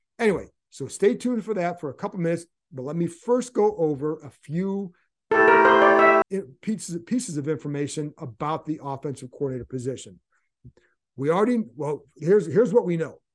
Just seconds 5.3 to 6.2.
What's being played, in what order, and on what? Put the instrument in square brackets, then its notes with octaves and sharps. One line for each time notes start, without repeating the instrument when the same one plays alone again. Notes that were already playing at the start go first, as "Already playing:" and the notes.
[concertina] A3 E4 G4 [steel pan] A4
[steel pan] A#4
C5
D5
E5